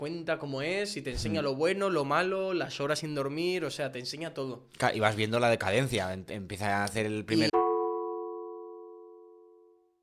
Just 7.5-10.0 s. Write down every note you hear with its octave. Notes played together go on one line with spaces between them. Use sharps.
F4 A4 F#5 B5 C#6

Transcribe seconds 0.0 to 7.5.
cuenta como es, y te enseña Hmm. lo bueno, lo malo, las horas sin dormir, o sea, te enseña todo. Y vas viendo la decadencia. Em- Empieza a hacer el primer